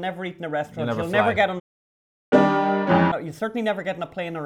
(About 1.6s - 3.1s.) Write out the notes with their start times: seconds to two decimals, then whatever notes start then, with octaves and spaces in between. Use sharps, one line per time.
2.32 D#3 G3 D4
2.87 F2 G#2 E3 F3 C#4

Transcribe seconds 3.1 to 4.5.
A, you certainly never get on a plane or